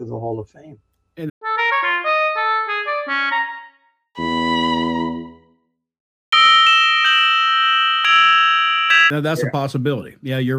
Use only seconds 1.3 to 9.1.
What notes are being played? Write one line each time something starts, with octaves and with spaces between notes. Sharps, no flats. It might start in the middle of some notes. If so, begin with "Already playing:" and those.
A4
A#4
C#5
F4
D#5
A4
G#4
D5
C#4
A#5
E2 B5
D#6 E6 A#6 D7 G7
E7
G6 D7 F#7
E6 G#6 D7 F7 F#7
G6 G#6 B6 E7 F7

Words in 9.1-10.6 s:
that's yeah. a possibility. Yeah, you're